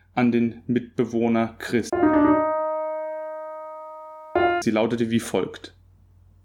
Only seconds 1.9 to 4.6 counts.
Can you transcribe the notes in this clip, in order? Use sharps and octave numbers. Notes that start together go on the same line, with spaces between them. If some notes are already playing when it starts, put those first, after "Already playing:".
F4
D#4
D4
D#4
F4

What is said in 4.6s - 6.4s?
Sie lautete wie folgt.